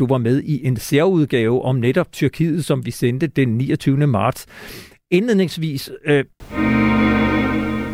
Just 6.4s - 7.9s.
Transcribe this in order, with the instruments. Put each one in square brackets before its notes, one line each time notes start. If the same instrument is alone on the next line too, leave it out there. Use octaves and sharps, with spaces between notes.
[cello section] D2 B2 C4 D#4 A#4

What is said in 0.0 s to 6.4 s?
du var med i en særudgave om netop Tyrkiet, som vi sendte den 29. marts. Indledningsvis, øh,